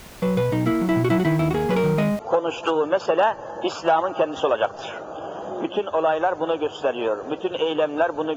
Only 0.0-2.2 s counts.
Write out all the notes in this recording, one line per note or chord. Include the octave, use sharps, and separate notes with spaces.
F#3 B4
B2 B4
B1 D#4
A#3 E4
F#3
E4
B2
F#4
F#3 E4
F#4
D#3 E4
D#2 E4
F#4
A#3 G#4
F#3 B4
A#4
D#3
G#3 D#5